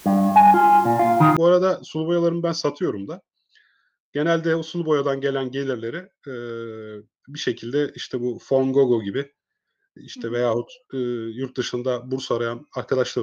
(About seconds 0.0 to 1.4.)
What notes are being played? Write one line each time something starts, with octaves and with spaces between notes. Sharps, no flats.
G2
G#5
F4
A#2
F4
D#3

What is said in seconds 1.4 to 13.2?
bu arada sulu boyalarımı ben satıyorum da. Genelde o sulu boyadan gelen gelirleri e, bir şekilde işte bu Fongogo gibi işte veyahut e, yurt dışında burs arayan arkadaşlar